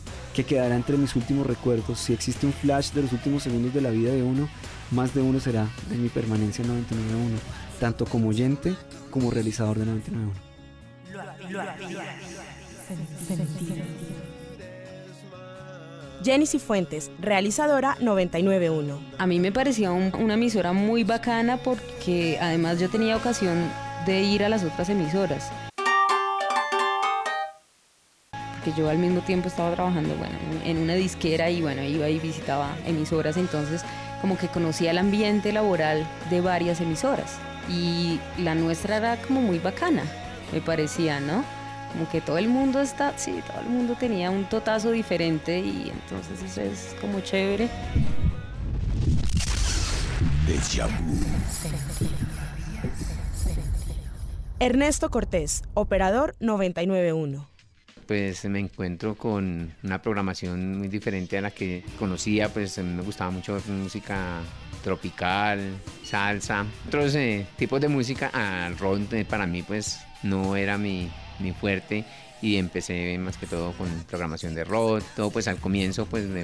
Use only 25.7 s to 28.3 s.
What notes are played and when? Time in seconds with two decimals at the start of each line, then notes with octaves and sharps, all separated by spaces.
25.78 G4
25.86 A#5 D6
26.09 G4 A5 C6
26.40 D5
26.50 D6
26.56 A5 C6
26.72 G4
26.79 A5 C6
27.03 A4 C6 D#6
27.26 D#5 G5